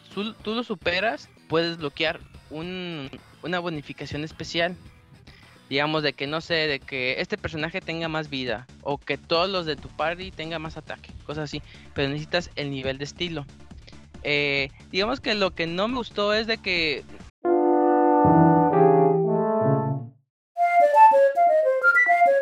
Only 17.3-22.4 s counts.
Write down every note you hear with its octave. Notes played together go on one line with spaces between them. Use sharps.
B3 D4 F4
F#2 D#3 E3
C#3 E3 D4 G4 G#4
G#3 A3
A#2 C#3
F5
D5
A5
C#5
F5
D#5
C5
F6
B6
F5
C#5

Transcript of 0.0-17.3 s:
tú, lo superas, puedes bloquear un, una bonificación especial. Digamos de que no sé, de que este personaje tenga más vida o que todos los de tu party tengan más ataque, cosas así. Pero necesitas el nivel de estilo. Eh, digamos que lo que no me gustó es de que